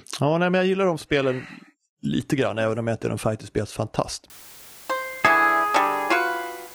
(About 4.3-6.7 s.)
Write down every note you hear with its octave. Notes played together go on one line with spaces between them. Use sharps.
C5
D3 E3 E4 G#4
D3 G3
F4 F#4 B4